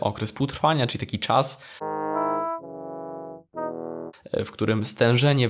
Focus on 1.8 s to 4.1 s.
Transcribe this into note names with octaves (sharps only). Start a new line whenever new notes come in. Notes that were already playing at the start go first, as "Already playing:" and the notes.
Already playing: G#2 D#3
E4
F#2 C#3 E3
E2 B2 D#4